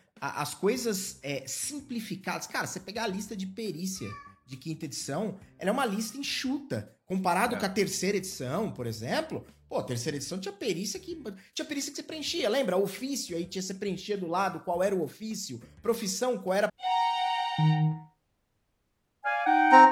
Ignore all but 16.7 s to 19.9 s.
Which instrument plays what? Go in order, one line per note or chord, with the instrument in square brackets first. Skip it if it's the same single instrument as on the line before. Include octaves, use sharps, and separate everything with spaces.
[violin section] F#5 G5 A#5
[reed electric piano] D#3
[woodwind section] D5 F5 G#5
D#4 F#5 G5
[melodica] C4 A#5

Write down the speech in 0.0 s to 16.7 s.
a, as coisas é, simplificadas. Cara, você pegar a lista de perícia de quinta edição, ela é uma lista enxuta. Comparado é. com a terceira edição, por exemplo, pô, a terceira edição tinha perícia que. Tinha perícia que você preenchia, lembra? Ofício, aí tinha você preenchia do lado qual era o ofício, profissão, qual era a